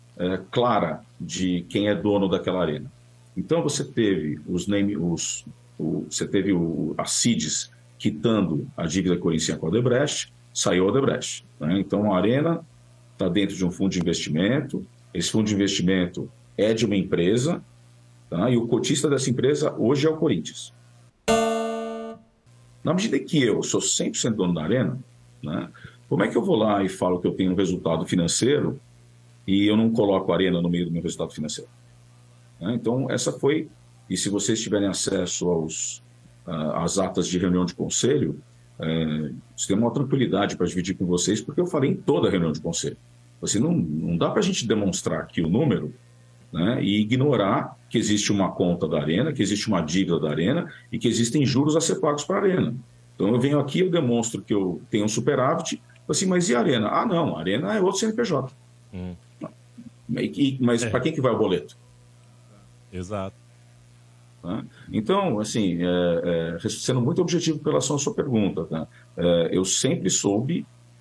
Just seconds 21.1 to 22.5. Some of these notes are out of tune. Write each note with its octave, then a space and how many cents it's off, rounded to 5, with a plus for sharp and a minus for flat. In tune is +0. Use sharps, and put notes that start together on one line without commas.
A3 +40 D4 +25 F5 +0